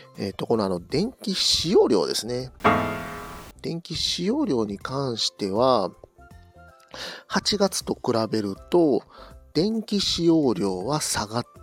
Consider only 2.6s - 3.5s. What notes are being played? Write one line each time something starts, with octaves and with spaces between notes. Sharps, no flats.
E2 G#2 A3 F5 C#6 D#6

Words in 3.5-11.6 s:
電気使用量に関しては、8月と比べると、電気使用量は下がっ